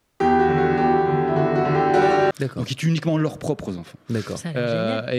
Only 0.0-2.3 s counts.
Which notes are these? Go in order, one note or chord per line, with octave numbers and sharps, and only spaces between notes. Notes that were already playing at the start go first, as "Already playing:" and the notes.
E2 G4
F#4
D3
F#4
E2 G4
D3
E4
D3 F#4
F#4
D3
G4
G3 F#4
G4
F#4